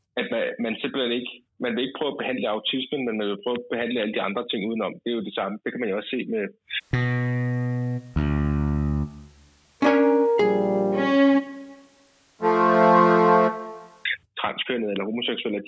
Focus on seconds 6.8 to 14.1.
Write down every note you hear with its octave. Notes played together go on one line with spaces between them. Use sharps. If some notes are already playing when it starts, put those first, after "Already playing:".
B2
D2
C#4 D4 A#4 G#5
A#1 A#2 G3 G#4
C#4
F3 A3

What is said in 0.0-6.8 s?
at man, man simpelthen ikke, man vil ikke prøve at behandle autismen, men man vil prøve at behandle alle de andre ting udenom. Det er jo det samme. Det kan man jo også se med